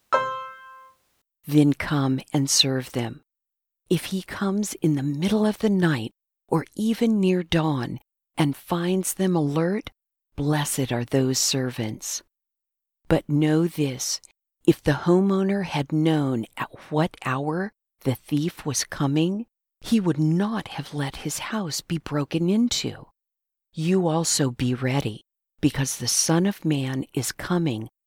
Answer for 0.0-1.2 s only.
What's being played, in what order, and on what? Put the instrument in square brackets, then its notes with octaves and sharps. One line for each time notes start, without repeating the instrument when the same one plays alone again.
[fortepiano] C5 C6 E6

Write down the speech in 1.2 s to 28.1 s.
then come and serve them. If he comes in the middle of the night or even near dawn and finds them alert, blessed are those servants. But know this if the homeowner had known at what hour the thief was coming, he would not have let his house be broken into. You also be ready, because the Son of Man is coming